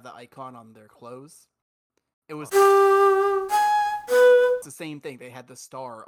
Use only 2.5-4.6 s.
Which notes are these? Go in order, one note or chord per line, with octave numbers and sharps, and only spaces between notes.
G4
G#5
B4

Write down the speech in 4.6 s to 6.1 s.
Huh. the same thing. They had the star